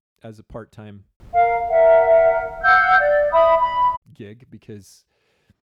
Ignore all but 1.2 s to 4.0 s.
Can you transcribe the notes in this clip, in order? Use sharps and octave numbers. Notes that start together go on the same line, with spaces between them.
A#4 F5
A#4 E5 F#5
F5 F#5 E6 G6
D5
E5 B5 D#6
B5